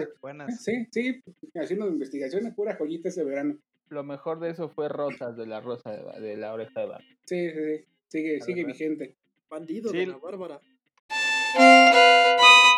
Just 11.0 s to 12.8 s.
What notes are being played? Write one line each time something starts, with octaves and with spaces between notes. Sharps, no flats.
A5
C4 F5
B4 F5
B5 D#6